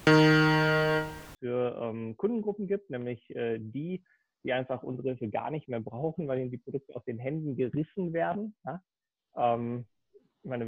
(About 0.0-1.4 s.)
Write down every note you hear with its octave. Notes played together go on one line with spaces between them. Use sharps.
D#3